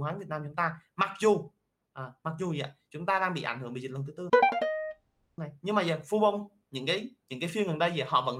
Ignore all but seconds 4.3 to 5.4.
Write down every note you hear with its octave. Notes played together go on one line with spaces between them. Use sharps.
B4
G5
F5
D#5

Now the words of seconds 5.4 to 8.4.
này. Nhưng mà giờ phu bông những cái những cái phiên gần đây gì họ vẫn